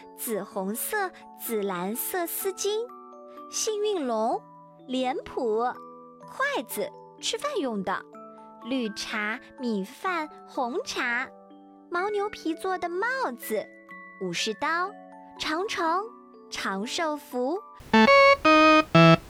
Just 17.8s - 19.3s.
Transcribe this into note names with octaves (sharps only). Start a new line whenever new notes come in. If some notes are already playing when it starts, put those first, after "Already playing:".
A3
C#5
D#4
E3